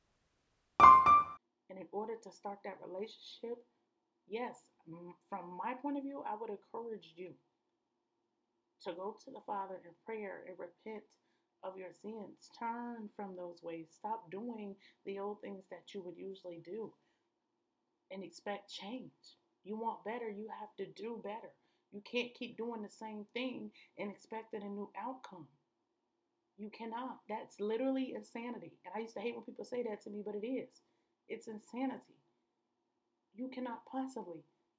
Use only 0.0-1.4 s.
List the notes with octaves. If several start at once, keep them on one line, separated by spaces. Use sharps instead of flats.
D6
C6
D6